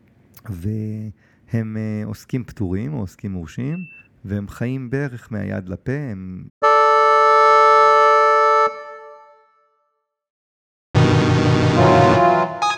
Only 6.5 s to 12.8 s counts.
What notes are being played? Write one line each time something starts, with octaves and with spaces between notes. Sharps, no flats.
A4 D5
G2 B2 D#3
E3 F#3 F4
G#5 D#6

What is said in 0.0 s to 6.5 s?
והם אה, עוסקים פטורים או עוסקים מורשים, והם חיים בערך מהיד לפה, הם